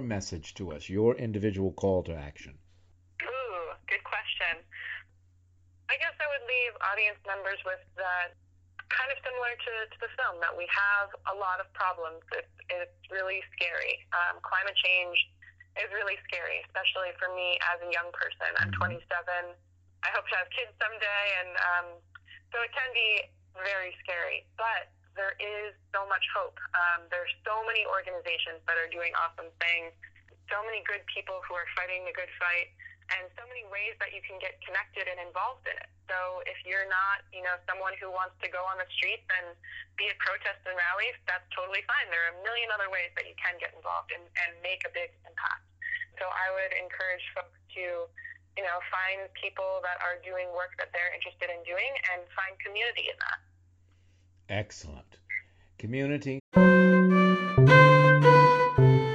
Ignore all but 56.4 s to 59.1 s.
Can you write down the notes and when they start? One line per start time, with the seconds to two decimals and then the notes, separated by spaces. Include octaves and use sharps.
56.56 F#3 C5
57.12 D5
57.58 C3
57.67 D3 C5
58.23 B4
58.78 C3 A4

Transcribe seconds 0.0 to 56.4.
message to us? Your individual call to action. Ooh, good question. I guess I would leave audience members with that kind of similar to, to the film that we have a lot of problems. It's, it's really scary. Um, climate change is really scary, especially for me as a young person. I'm mm-hmm. 27. I hope to have kids someday, and um, so it can be very scary. But there is so much hope. Um, there's so many organizations that are doing awesome things, so many good people who are fighting the good fight, and so many ways that you can get connected and involved in it. So if you're not, you know, someone who wants to go on the streets and be at protests and rallies, that's totally fine. There are a million other ways that you can get involved and, and make a big impact. So I would encourage folks to, you know, find people that are doing work that they're interested in doing and find community in that. Excellent. Community,